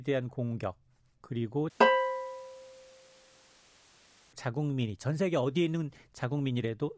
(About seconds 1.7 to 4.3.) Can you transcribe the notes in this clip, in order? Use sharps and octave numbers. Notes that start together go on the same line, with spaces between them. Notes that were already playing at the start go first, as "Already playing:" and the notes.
C5 B5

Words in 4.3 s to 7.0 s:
자국민이 전 세계 어디에 있는 자국민이라도